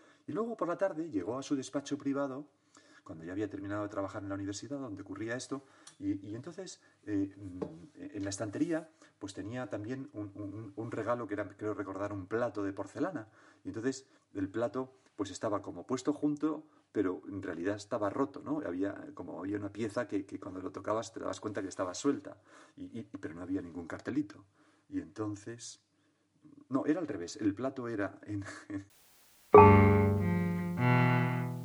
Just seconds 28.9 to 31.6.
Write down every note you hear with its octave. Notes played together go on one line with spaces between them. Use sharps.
D2 G2 G#4 A5
F3
B2 E3